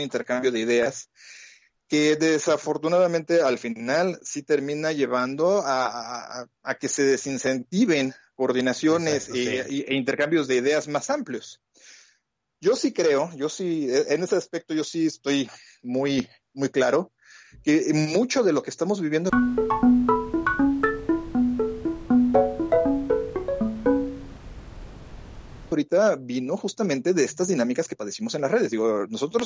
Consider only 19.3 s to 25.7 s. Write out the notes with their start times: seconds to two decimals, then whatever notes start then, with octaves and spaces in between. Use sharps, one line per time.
19.33 B3 C#6 F#6
19.58 A4
19.70 A5 C#6
19.83 B3
20.09 A4 B5 E6
20.34 E4
20.46 C#6 F#6
20.59 C#4
20.83 A4 E6 A6
21.09 E4
21.35 B3
21.59 A4
21.85 E4
22.10 B3
22.34 A4 C#5 F#5
22.59 E4
22.72 B4 E5
22.85 C#4
23.10 A4 B4
23.36 F#4
23.48 C#5
23.61 A3
23.86 C#4 B4